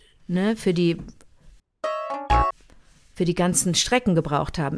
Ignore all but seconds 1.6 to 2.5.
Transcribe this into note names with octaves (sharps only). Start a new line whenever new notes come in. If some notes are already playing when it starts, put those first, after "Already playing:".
C#5 D#5 E5
C#4 D4
A#1 C3 D#4 F#4 C#5 E5 G#5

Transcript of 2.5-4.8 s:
für die ganzen Strecken gebraucht haben.